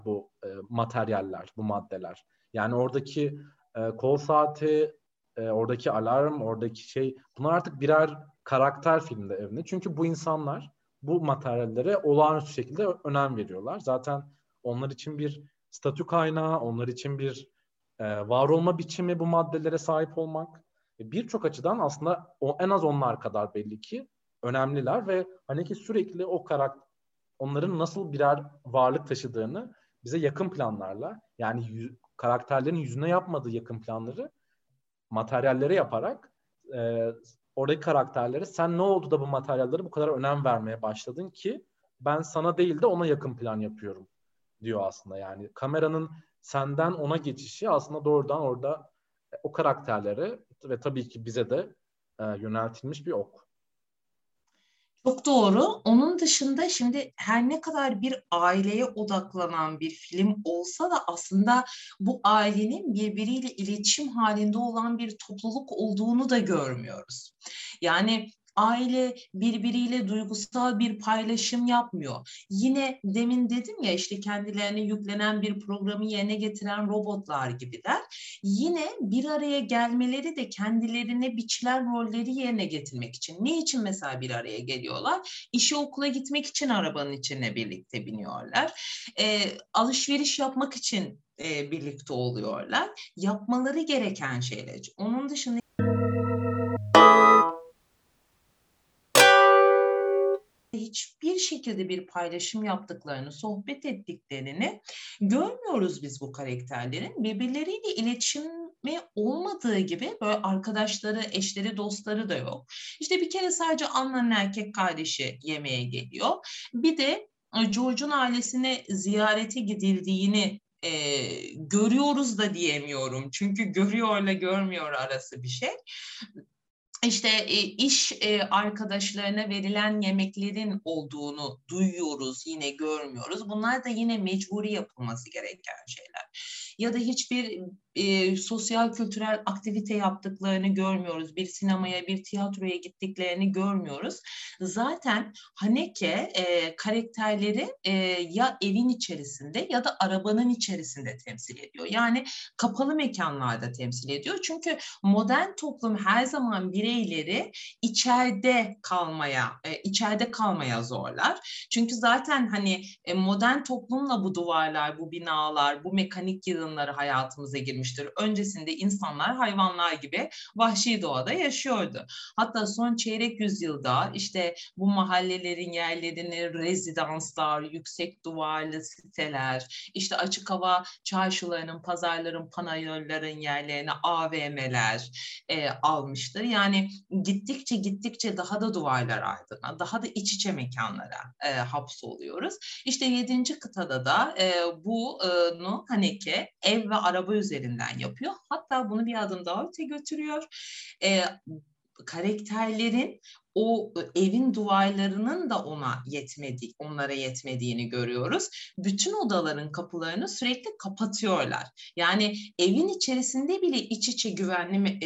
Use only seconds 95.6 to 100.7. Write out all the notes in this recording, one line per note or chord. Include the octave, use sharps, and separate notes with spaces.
G#2 B3 A#4 E5
C#3 E3 A3 A4 B4 E5 D#6
G4 B4 C#5